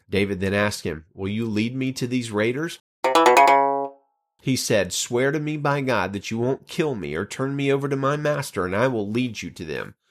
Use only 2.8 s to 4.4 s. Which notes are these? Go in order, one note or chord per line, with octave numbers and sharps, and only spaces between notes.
C3
E3
B2
C#3
C#3